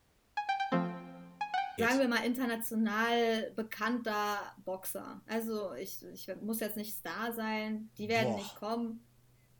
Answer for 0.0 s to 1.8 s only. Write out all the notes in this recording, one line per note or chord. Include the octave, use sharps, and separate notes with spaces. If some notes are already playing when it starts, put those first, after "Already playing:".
G#5
G5
G5
F3 A3 C4
G#5
F#5
G5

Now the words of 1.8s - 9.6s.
sagen wir mal international bekannter Boxer. Also ich, ich muss jetzt nicht Star sein, die werden Boah. nicht kommen.